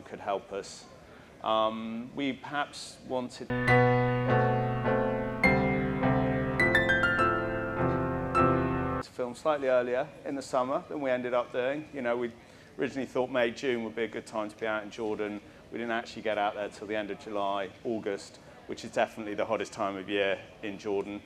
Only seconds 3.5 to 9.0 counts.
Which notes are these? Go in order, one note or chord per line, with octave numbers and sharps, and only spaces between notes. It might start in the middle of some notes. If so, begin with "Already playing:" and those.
Already playing: B2 B3 A6
B2 B3 B6
B2 A3 C4
B2 A3 C4
D2 C3 G3 C4 C7
D2 C3 G3 C4
A2 F3 C4 B6
A6
G6
F6
A2 F3 C4 E6
E2 C3 F3
E2 C3 F3 E6